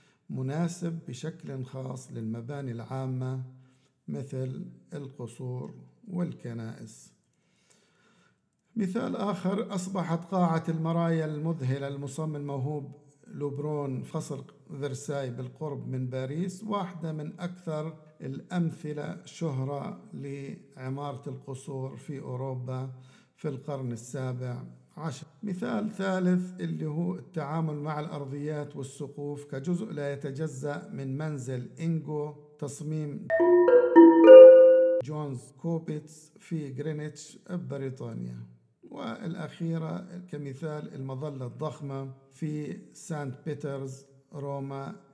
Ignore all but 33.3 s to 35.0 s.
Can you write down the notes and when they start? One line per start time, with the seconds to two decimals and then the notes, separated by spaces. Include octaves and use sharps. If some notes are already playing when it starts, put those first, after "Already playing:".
Already playing: E5
33.40 F4
33.68 B4
33.96 E4
34.24 A4 C5